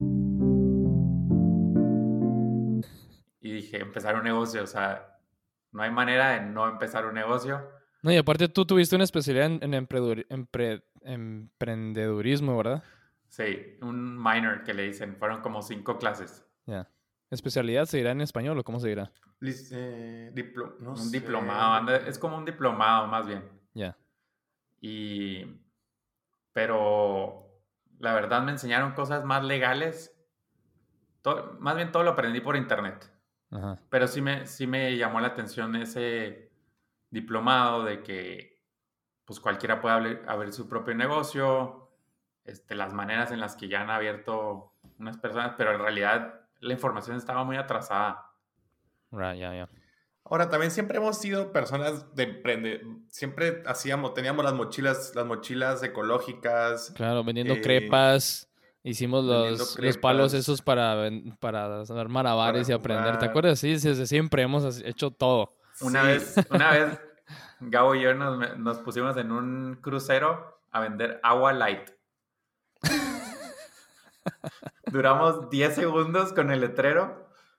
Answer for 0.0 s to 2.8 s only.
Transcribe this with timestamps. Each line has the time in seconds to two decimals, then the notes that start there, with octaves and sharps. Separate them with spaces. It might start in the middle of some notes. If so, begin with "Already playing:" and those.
Already playing: D2 C3 G3 D4
0.38 D2 C3 G3 C4 G4
0.84 D2 C3 F3
1.29 G2 F3 A3 D4 F4
1.75 B2 A3 D4 F4
2.22 B2 A3 C4 F4
2.67 B2 A3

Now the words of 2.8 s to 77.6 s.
y dije, empezar un negocio. O sea, no hay manera de no empezar un negocio. No, y aparte tú tuviste una especialidad en, emprendedurismo, ¿verdad? Sí, un minor que le dicen, fueron como cinco clases. Ya. ¿Especialidad se dirá en español o cómo se dirá? Eh, un diplomado, es como un diplomado más bien. Ya. Y, pero la verdad me enseñaron cosas más legales. más bien todo lo aprendí por internet. Ajá. Pero sí me, sí me llamó la atención ese diplomado de que pues cualquiera puede abrir, su propio negocio, este, las maneras en las que ya han abierto unas personas, pero en realidad la información estaba muy atrasada. Right, ya, ya. Ahora, también siempre hemos sido personas de emprender. Siempre hacíamos, teníamos las mochilas, las mochilas ecológicas. Claro, vendiendo eh, crepas. Hicimos los, los, palos esos para, para hacer malabares y aprender. ¿Te acuerdas? Sí, desde siempre hemos hecho todo. Una vez, una vez, Gabo y yo nos, pusimos en un crucero a vender agua light. Duramos 10 segundos con el letrero.